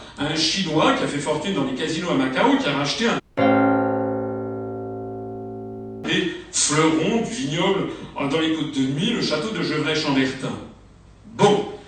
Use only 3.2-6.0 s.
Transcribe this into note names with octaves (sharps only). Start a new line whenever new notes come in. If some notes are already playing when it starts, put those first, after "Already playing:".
A1 C5 F5 G5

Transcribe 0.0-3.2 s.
un, Chinois qui a fait fortune dans les casinos à Macao, qui a racheté un